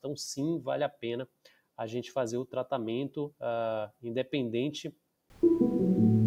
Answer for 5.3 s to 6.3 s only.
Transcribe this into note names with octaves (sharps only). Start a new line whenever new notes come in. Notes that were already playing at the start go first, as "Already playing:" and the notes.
E4
B3
F#3
A2